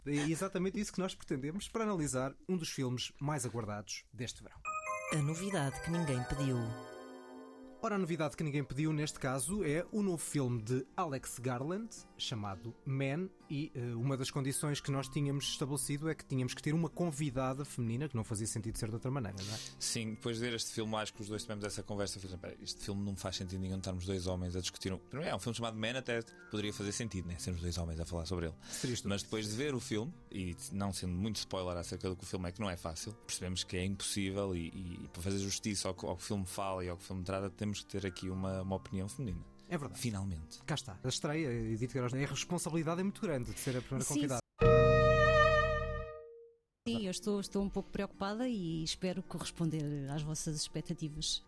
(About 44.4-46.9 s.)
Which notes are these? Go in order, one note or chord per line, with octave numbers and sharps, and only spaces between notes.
D1 B2 A#4 D#5